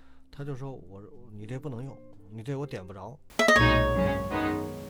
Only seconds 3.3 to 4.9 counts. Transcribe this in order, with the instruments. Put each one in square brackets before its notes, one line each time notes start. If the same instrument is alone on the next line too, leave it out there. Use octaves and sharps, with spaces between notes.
[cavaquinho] E5
D#5
[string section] B1 A#2 G#3 D#4 F#4 [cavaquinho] C#5
[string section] G#1 F#2 C#3 F#3 C#4
F#2 D#3 G#3 B3 D#4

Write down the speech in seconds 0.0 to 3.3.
他就说我你这不能用，你这我点不着。